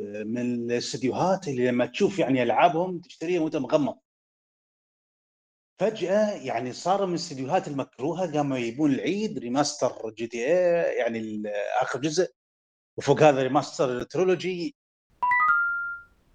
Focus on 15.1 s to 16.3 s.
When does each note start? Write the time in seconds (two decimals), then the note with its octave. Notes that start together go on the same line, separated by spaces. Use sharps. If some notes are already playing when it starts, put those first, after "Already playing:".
15.23 B5
15.31 B6
15.40 D#6
15.48 F6